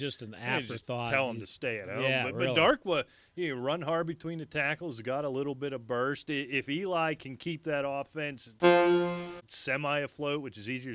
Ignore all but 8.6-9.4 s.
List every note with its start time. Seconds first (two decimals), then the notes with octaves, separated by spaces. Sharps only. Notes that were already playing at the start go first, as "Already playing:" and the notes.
8.63 F3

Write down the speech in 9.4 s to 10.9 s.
semi afloat, which is easier